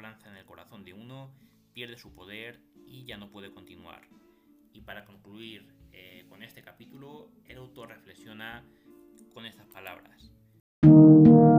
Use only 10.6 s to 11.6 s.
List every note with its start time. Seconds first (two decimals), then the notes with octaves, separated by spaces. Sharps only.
10.83 D3 D#3 G3 A#3 D#4
11.25 A#3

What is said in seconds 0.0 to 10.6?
lanza en el corazón de uno, pierde su poder y ya no puede continuar. Y para concluir eh, con este capítulo, el autor reflexiona con estas palabras.